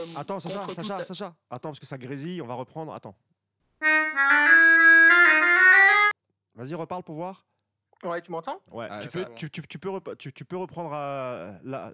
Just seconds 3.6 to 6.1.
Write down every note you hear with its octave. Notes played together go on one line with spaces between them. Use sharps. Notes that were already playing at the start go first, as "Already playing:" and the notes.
D#4
C#4
D4
E4
E4
F4
D#4
F4
F#4
G4
G#4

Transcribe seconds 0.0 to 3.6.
Attends, Sacha, Sacha, toute- Sacha. Attends, parce que ça grésille, on va reprendre. Attends.